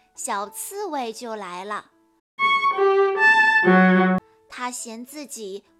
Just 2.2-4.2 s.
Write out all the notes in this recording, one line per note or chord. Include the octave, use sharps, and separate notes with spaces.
C#6
G4
A5
F#3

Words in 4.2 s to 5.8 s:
它嫌自己。